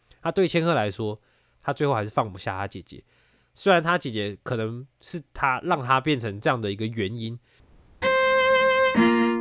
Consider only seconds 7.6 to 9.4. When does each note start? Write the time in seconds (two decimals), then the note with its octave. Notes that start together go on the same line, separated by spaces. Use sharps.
8.02 C5
8.95 A#3 F4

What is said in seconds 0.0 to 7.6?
他对千鹤来说，他最后还是放不下他姐姐，虽然他姐姐可能是他让他变成这样的一个原因，